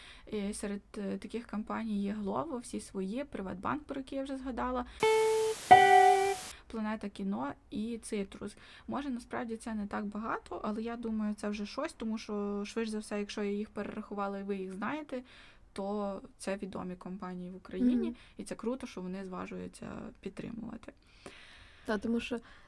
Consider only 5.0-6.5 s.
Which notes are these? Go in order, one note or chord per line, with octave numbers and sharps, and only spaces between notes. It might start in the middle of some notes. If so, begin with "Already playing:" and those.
A4
G4 F#5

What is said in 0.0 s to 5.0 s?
І Серед е, таких кампаній є Глово, всі свої, Приватбанк, про який я вже згадала,